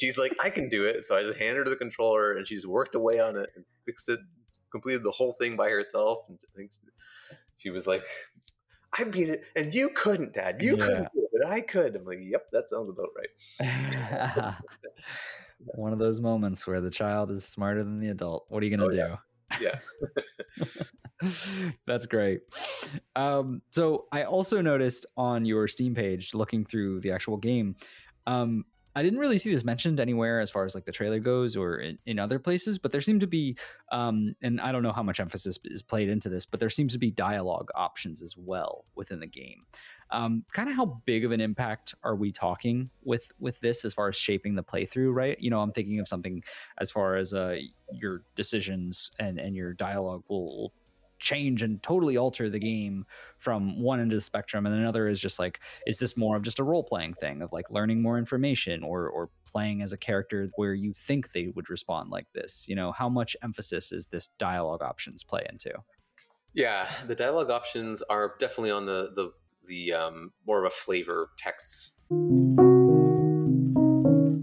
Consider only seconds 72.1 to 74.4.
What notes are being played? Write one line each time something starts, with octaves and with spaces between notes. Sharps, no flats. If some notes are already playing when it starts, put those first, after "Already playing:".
Already playing: D#3 F4
C3
C3 F#4
D#3
D#3
C3
C3 D#4
D#3 C#4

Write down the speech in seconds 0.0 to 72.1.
she's like i can do it so i just handed her the controller and she's worked away on it and fixed it completed the whole thing by herself and i think she was like I beat it, and you couldn't, Dad. You yeah. couldn't do but I could. I'm like, yep, that sounds about right. One of those moments where the child is smarter than the adult. What are you going to oh, do? Yeah. yeah. That's great. Um, so I also noticed on your Steam page, looking through the actual game, um, I didn't really see this mentioned anywhere as far as like the trailer goes or in, in other places, but there seemed to be, um, and I don't know how much emphasis is played into this, but there seems to be dialogue options as well within the game. Um, kind of how big of an impact are we talking with with this as far as shaping the playthrough? Right, you know, I'm thinking of something as far as uh, your decisions and and your dialogue will, will change and totally alter the game from one end of the spectrum and another is just like is this more of just a role playing thing of like learning more information or or playing as a character where you think they would respond like this? You know how much emphasis is this dialogue options play into? Yeah the dialogue options are definitely on the the the um, more of a flavor text